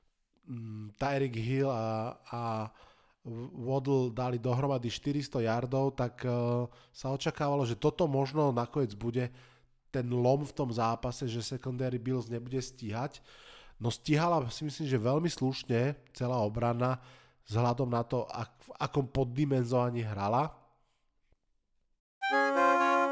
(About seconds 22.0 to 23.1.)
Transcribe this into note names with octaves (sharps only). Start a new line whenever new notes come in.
G5
C#4 G#4 G#5
F4 C5
C#4 C#5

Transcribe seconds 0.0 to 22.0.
um, Tyreek Hill a, a Waddle dali dohromady 400 yardov, tak uh, sa očakávalo, že toto možno nakoniec bude ten lom v tom zápase, že secondary Bills nebude stíhať. No stíhala si myslím, že veľmi slušne celá obrana vzhľadom na to, ak, v akom poddimenzovaní hrala.